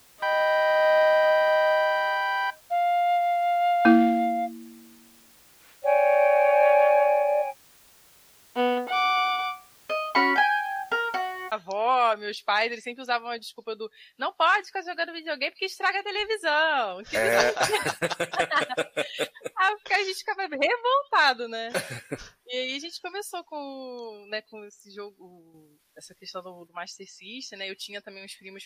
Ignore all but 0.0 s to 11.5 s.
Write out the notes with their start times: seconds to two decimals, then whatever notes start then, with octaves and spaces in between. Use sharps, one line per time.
0.22 D#5 G5 B5
2.70 F5
3.85 A#3 E4
5.84 C#5 D5 G5 G#5
8.56 B3
8.89 F#5 D6
9.89 D#5
10.15 C#4 F#4 B5 C#6
10.36 G5 G#5
10.92 A#4
11.14 F#4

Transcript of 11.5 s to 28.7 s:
avó, meus pais, eles sempre usavam a desculpa do não pode ficar jogando videogame porque estraga a televisão. É. a gente ficava revoltado, né? E aí a gente começou com, né, com esse jogo, essa questão do, do Master System, né? Eu tinha também uns primos